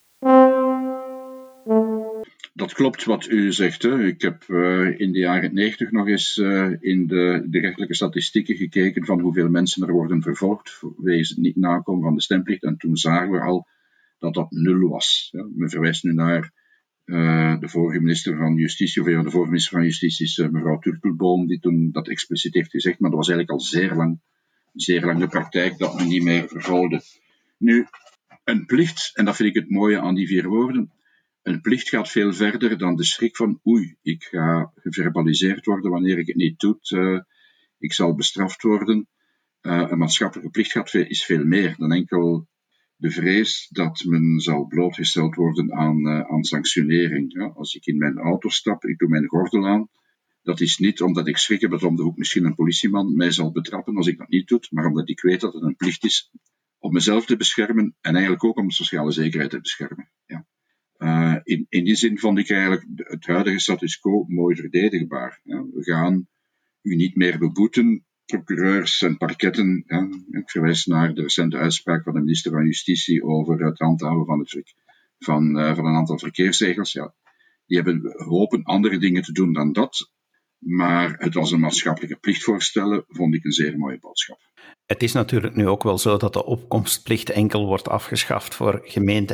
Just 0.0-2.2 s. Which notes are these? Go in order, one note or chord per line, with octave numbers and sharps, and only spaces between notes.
C4
A3